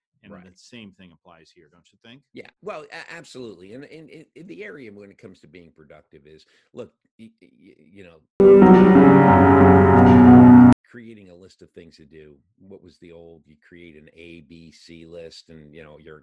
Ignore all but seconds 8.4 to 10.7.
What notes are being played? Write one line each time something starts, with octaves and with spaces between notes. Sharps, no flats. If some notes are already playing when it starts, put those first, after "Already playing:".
Already playing: G3 B3
F#3
C#3
F#2
F#2
B2
B2